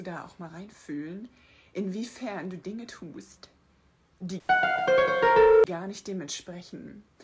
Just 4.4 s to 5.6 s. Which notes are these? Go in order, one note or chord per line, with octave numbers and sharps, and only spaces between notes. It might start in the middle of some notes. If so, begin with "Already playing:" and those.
F#5
F5
F5
C5
C#5
C5
A#4
A4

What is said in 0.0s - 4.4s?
da auch mal reinfühlen, inwiefern du Dinge tust, die